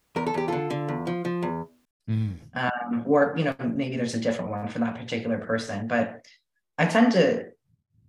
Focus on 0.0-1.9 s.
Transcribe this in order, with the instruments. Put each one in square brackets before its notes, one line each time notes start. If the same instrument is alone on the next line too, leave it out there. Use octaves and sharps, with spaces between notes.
[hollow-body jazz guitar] E2 A#4
A4
E2 G4
D3 F4 A4
D3
E2
F3
F3
E2